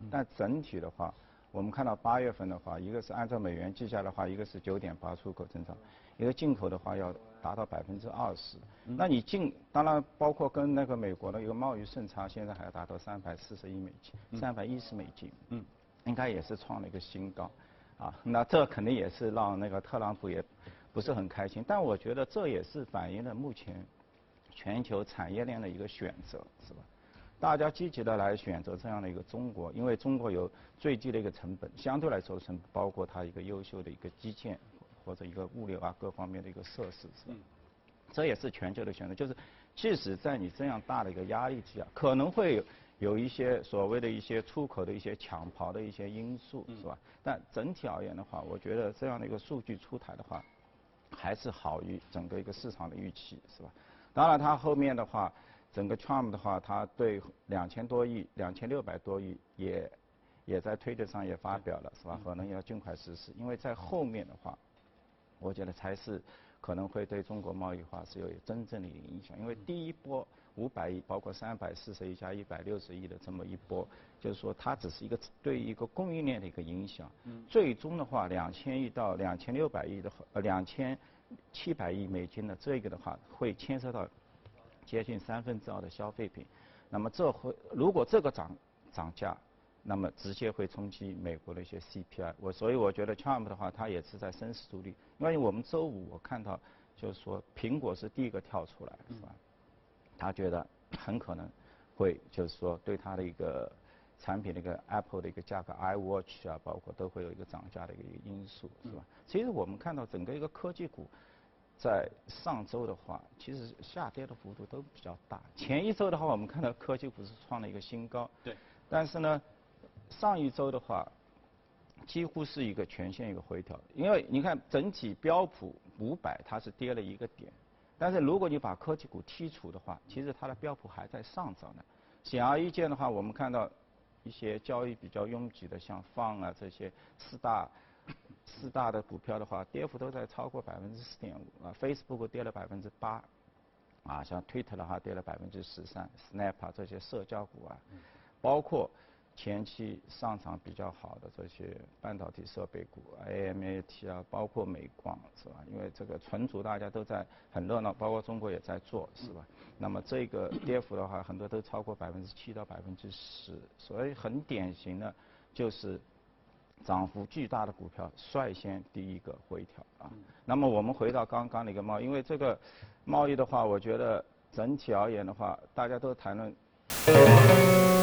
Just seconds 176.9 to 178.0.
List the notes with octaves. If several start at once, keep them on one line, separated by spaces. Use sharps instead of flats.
D#3
C#3
A#2
C3
F#3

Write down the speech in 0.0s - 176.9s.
但整体的话，我们看到八月份的话，一个是按照美元计价的话，一个是九点八出口增长，一个进口的话要达到百分之二十。那你进，当然包括跟那个美国的一个贸易顺差，现在还要达到三百四十亿美金，三百一十美金，嗯，应该也是创了一个新高。啊，那这肯定也是让那个特朗普也不是很开心，但我觉得这也是反映了目前全球产业链的一个选择，是吧？大家积极的来选择这样的一个中国，因为中国有最低的一个成本，相对来说成本包括它一个优秀的一个基建或者一个物流啊各方面的一个设施，是吧？这也是全球的选择，就是即使在你这样大的一个压力之下，可能会有。有一些所谓的一些出口的一些抢跑的一些因素，是吧？但整体而言的话，我觉得这样的一个数据出台的话，还是好于整个一个市场的预期，是吧？当然，它后面的话，整个 Trump 的话，它对两千多亿、两千六百多亿也 也在推特上也发表了，是吧？可能要尽快实施，因为在后面的话，我觉得才是。可能会对中国贸易化是有真正的影响，因为第一波五百亿，包括三百四十亿加一百六十亿的这么一波，就是说它只是一个对一个供应链的一个影响。嗯。最终的话，两千亿到两千六百亿的呃两千七百亿美金的这个的话，会牵涉到接近三分之二的消费品。那么这会如果这个涨涨价。那么直接会冲击美国的一些 CPI，我所以我觉得 Trump 的话，他也是在深思熟虑。因为我们周五我看到，就是说苹果是第一个跳出来，是吧？他觉得很可能会就是说对他的一个 产品的一个 Apple 的一个价格，iWatch 啊，包括都会有一个涨价的一个因素，是吧？其实我们看到整个一个科技股在上周的话，其实下跌的幅度都比较大。前一周的话，我们看到科技股是创了一个新高，对，但是呢。上一周的话，几乎是一个全线一个回调，因为你看整体标普五百它是跌了一个点，但是如果你把科技股剔除的话，其实它的标普还在上涨呢。显而易见的话，我们看到一些交易比较拥挤的，像放啊这些四大 四大的股票的话，跌幅都在超过百分之四点五啊，Facebook 跌了百分之八，啊，像 Twitter 的话跌了百分之十三，Snap 啊这些社交股啊，包括。前期上涨比较好的这些半导体设备股，AMAT 啊，包括美光是吧？因为这个存储大家都在很热闹，包括中国也在做是吧？那么这个跌幅的话，很多都超过百分之七到百分之十，所以很典型的，就是涨幅巨大的股票率先第一个回调啊。那么我们回到刚刚那个贸易，因为这个贸易的话，我觉得整体而言的话，大家都谈论。